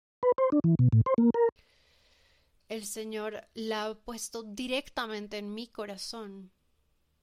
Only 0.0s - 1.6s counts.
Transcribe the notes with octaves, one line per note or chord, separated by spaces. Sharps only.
B4
C5
D4
E3
B2
A2
C5
A#3
A#4